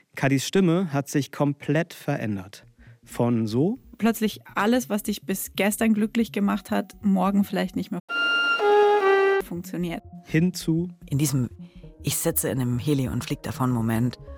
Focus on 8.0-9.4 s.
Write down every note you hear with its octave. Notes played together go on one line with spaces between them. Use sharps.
F6
G#4
G4